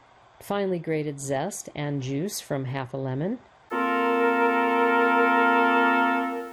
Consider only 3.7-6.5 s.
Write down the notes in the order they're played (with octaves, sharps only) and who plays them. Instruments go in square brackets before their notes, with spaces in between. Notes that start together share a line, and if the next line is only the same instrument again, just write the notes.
[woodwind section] A#3 C4 F4 A4 A#4